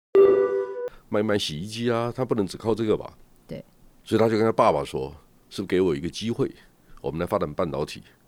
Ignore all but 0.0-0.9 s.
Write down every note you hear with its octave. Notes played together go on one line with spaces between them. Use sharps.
G4 B4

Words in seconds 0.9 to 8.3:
卖卖洗衣机啊，他不能只靠这个吧？对，所以他就跟他爸爸说：“是不是给我一个机会，我们来发展半导体。”